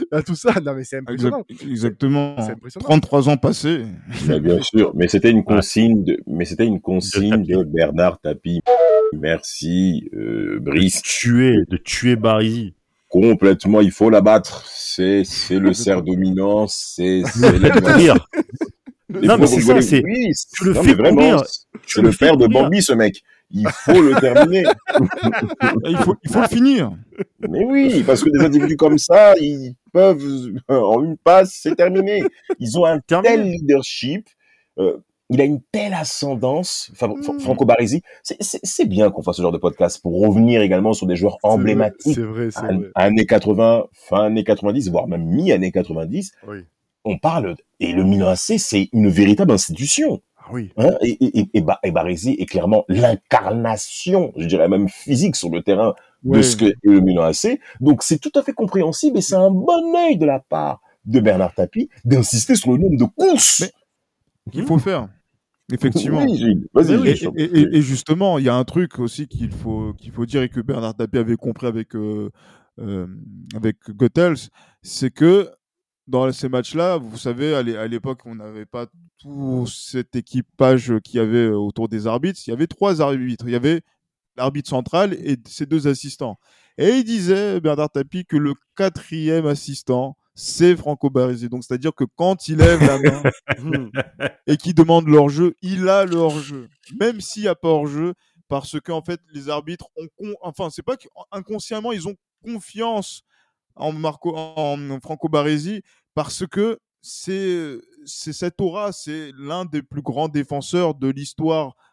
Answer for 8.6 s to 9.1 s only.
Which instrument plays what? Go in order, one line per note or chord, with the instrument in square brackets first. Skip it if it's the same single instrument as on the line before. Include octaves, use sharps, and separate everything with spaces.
[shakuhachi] B4 [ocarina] F#5
[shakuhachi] B4 [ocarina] E5
[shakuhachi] A4 [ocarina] D#5